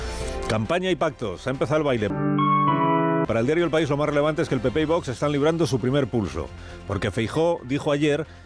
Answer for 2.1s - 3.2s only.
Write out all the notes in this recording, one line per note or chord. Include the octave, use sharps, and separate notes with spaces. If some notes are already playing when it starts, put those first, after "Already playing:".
Already playing: D3 G3 D4
C#6
C#3 E3 B5